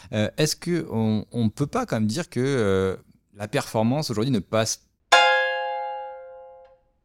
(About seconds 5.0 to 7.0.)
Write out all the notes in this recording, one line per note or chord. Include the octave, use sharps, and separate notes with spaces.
C5 F5 G#5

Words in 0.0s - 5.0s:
Euh, Est-ce que on, on peut pas quand même dire que euh, la performance aujourd'hui ne passe